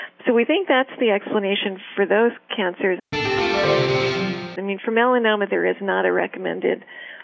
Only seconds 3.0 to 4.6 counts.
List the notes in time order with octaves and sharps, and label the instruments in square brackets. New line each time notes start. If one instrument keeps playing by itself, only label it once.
[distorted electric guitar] D4 [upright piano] A4
[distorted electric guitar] C4 [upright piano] G4
[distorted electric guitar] A3 [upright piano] F4 A4
[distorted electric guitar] G3 [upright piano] D5
[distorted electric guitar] D3 [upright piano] G4 C5
[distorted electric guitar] C3
[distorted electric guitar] C3 [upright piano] G4
[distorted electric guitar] F3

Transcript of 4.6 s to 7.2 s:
I mean, for melanoma, there is not a recommended